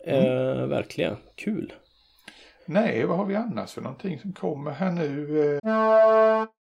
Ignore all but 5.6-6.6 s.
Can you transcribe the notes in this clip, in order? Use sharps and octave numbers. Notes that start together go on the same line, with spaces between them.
A3